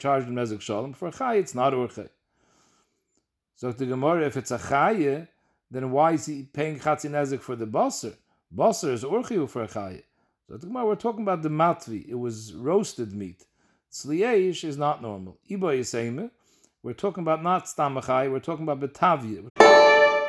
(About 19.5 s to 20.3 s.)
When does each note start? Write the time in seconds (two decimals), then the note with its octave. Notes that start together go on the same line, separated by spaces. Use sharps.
19.60 A4 D5